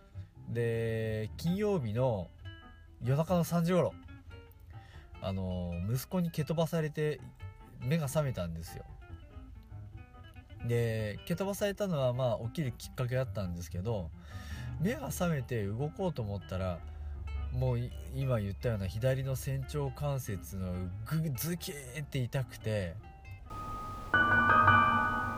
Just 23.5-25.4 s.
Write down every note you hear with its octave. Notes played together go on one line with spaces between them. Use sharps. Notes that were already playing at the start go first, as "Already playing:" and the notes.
Already playing: D#6
D6 F#6
D6 F#6
D#6 G6
D6 F#6